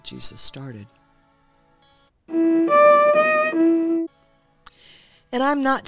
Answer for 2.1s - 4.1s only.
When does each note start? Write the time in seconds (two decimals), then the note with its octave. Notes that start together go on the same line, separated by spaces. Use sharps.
2.31 E4
2.70 D5
3.16 D#5
3.55 E4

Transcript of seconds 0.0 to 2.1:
Jesus started.